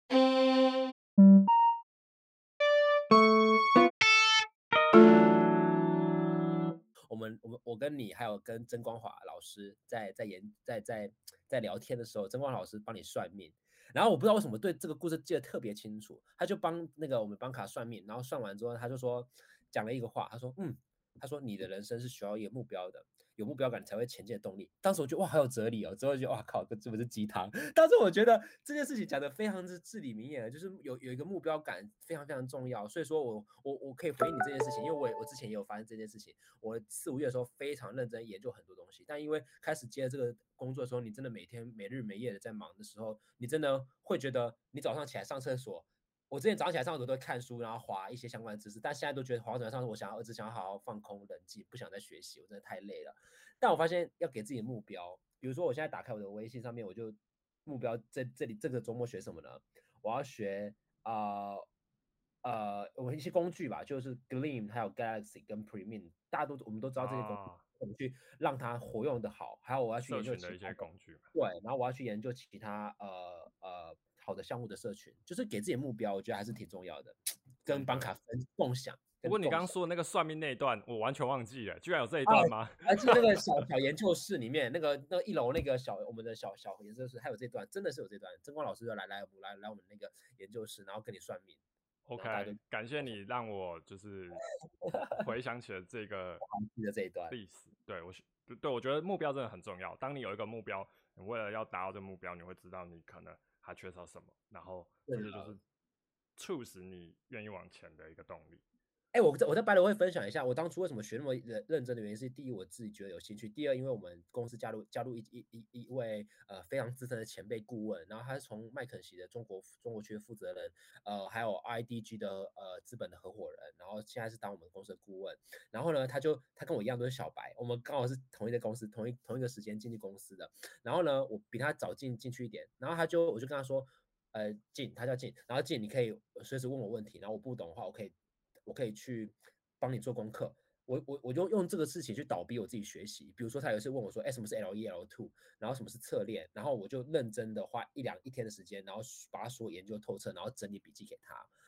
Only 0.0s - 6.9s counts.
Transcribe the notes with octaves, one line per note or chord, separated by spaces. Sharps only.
C4
G3
A#5
D5
A3 C#6
B3 F4
A4
A#4 D#5
E3 F#3 A3 D4 F4 A4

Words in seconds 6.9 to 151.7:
我们我们我跟你还有跟曾光华老师在在研在在在聊天的时候，曾光华老师帮你算命，然后我不知道为什么对这个故事记得特别清楚，他就帮那个我们帮卡算命，然后算完之后他就说讲了一个话，他说嗯。他说：“你的人生是需要一个目标的，有目标感才会前进的动力。”当时我觉得哇，好有哲理哦！之后就哇靠，这不是鸡汤。当时我觉得这件事情讲的非常之至理名言，就是有有一个目标感非常非常重要。所以说我我我可以回应你这件事情，因为我我之前也有发生这件事情。我四五月的时候非常认真研究很多东西，但因为开始接这个工作的时候，你真的每天没日没夜的在忙的时候，你真的会觉得你早上起来上厕所。我之前早上起来上厕所都会看书，然后划一些相关的知识，但现在都觉得划手上我想要儿子想要好好放空冷静，不想再学习，我真的太累了。但我发现要给自己目标，比如说我现在打开我的微信上面，我就目标在这里，这个周末学什么呢？我要学啊 呃，我一些工具吧，就是 Gleam 还有 Galaxy 跟 Premium，大家都我们都知道这些工具怎么去让它活用的好，还有我要去研究的一些工具，对，然后我要去研究其他呃呃。好的项目的社群，就是给自己目标，我觉得还是挺重要的，跟 bank 卡分 共享。不过你刚刚说的那个算命那一段，我完全忘记了，居然有这一段吗？还是那个小小研究室里面，那个那一楼那个小我们的小小研究室，还有这段，真的是有这段。曾光老师就来来来来我们那个研究室，然后跟你算命。OK，感谢你让我就是 回想起了这个记得这一段历史。对我对我觉得目标真的很重要。当你有一个目标，你为了要达到这个目标，你会知道你可能。还缺少什么？然后这个就是促使你愿意往前的一个动力。哎，我在我在白楼会分享一下，我当初为什么学那么认认真的原因是：第一，我自己觉得有兴趣；第二，因为我们公司加入加入一一一一位呃非常资深的前辈顾问，然后他是从麦肯锡的中国中国区的负责人，呃，还有 IDG 的呃资本的合伙人，然后现在是当我们公司的顾问。然后呢，他就他跟我一样都是小白，我们刚好是同一个公司，同一同一个时间进去公司的。然后呢，我比他早进进去一点，然后他就我就跟他说，呃，进，他叫进，然后进你可以随时问我问题，然后我不懂的话，我可以。我可以去帮你做功课，我我我就用这个事情去倒逼我自己学习。比如说，他有一次问我说：“哎，什么是 L 一 L two？然后什么是侧链？”然后我就认真的花一两一天的时间，然后把它所有研究透彻，然后整理笔记给他。